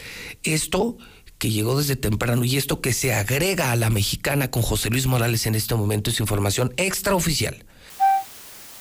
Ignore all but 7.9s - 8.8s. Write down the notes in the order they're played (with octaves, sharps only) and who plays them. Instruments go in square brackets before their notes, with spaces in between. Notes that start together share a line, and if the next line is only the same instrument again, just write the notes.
[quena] G5